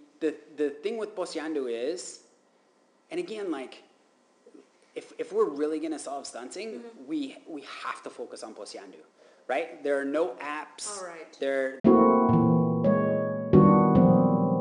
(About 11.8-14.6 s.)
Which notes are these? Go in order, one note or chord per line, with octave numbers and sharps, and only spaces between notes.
A3 A#3 C4 E4 F#4
A#2 E3
G#3 C#5
D#3 G3 B3 D4 F4 F#4
A#2 F3 F#3 B3 C4